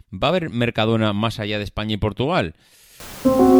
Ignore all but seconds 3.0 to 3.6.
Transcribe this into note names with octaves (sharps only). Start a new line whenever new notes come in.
C4
F#4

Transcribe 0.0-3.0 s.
¿va a haber Mercadona más allá de España y Portugal?